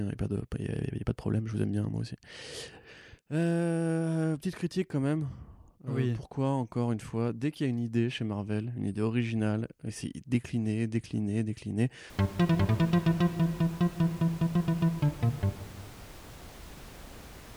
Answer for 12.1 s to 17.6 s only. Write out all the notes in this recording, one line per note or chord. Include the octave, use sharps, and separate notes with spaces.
G2
F3
E3
G2
A2
E3
F3
E3
F3
E3
E3
F3
E3
E3
E3
F3
E3
E3
D3
A#2
G2